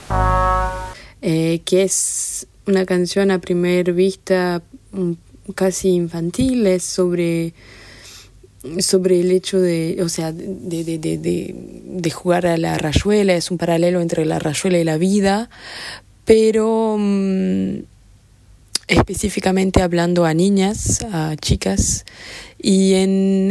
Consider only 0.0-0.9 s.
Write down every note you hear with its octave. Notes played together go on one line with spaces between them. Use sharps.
G#1 F#3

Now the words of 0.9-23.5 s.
que es una canción a primera vista casi infantil, es sobre sobre el hecho de, o sea, de, de, de, de, jugar a la rayuela, es un paralelo entre la rayuela y la vida, pero um, específicamente hablando a niñas, a chicas, y en